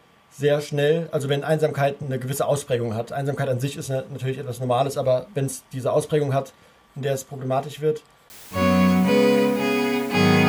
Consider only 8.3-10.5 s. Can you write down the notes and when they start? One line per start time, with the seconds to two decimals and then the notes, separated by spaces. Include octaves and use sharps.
8.52 F#2 F#3 B3 C#5
9.04 C#3 G#3 B3 B4
9.56 C#3 B3 G#4
10.09 G#2 D#3 F#3 B3 G#4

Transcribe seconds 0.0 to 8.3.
sehr schnell. Also wenn Einsamkeit eine gewisse Ausprägung hat. Einsamkeit an sich ist natürlich etwas Normales, aber wenn es diese Ausprägung hat, in der es problematisch wird.